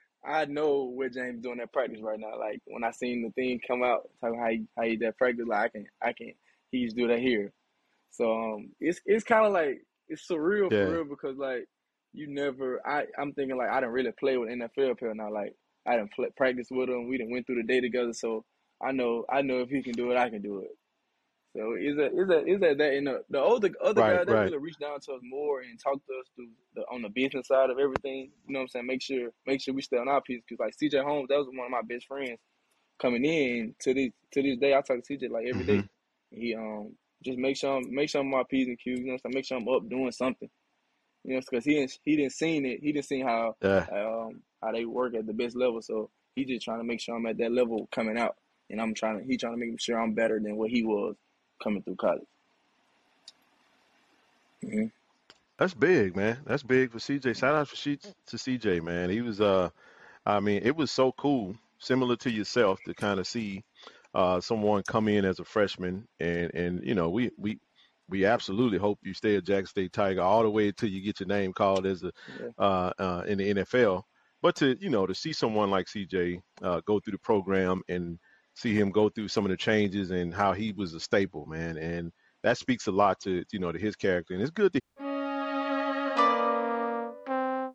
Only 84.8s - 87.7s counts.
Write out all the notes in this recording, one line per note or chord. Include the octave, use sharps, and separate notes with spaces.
C#4 D#5
A#3 B4 D5
C4